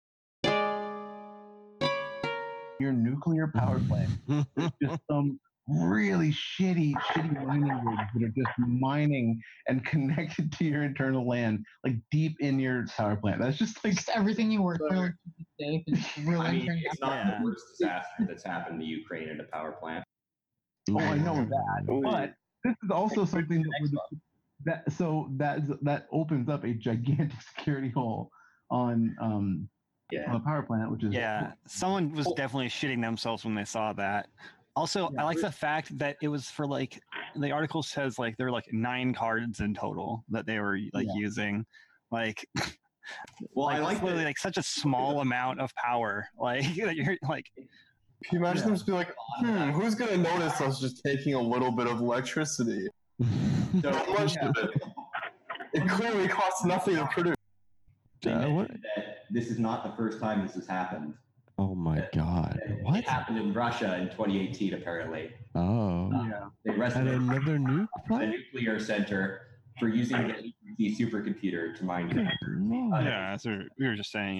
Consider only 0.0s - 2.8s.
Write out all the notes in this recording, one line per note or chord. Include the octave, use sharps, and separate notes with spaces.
G#3 G#4 D5
C#5 B5 D6
A#4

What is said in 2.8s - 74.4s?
your nuclear power plant just some really shitty shitty mining rigs that are just mining and connected to your internal land like deep in your power plant that's just like Just everything you work for like, today is just really I mean, it's out. not the worst disaster that's happened to Ukraine at a power plant. Oh, I know that, but this is also something that, would, that so that that opens up a gigantic security hole on um yeah. on a power plant, which is Yeah, someone was definitely shitting themselves when they saw that. Also, I like the fact that it was for like the article says like there were like nine cards in total that they were like Yeah. using. Like, Well, I like literally that- like such a small amount of power. Like that you're like Can you imagine them just be like, hmm, who's gonna notice us just taking a little bit of electricity? Not much of it. It clearly costs nothing to produce. They Uh, what? this is not the first time this has happened. Oh my god. It What? happened in Russia in 2018, apparently. Oh. yeah. They arrested a another nuke a plant? nuclear center for using the APC supercomputer to mine. No. Yeah, that's what we were just saying.